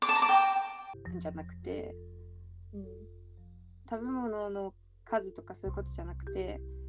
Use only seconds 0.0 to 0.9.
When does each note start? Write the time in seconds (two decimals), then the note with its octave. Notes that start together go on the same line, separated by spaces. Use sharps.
0.02 D6
0.09 A5
0.15 A#5
0.22 D6
0.29 G5